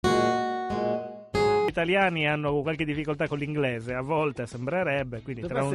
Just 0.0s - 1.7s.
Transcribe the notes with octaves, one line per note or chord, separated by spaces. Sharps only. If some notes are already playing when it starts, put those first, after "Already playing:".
A#2 G#3 F#4
A#2 G#3
G#2 F#3 G#4